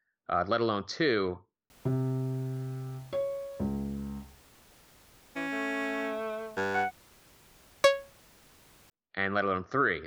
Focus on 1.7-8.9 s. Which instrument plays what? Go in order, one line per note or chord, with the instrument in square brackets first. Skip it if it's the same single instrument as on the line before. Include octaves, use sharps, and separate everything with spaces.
[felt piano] C3
C#5
C#2
[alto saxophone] E3 [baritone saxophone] C#4
[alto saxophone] A3
[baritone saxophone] G2
[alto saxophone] F#5
[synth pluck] C#5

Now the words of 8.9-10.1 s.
and let alone three.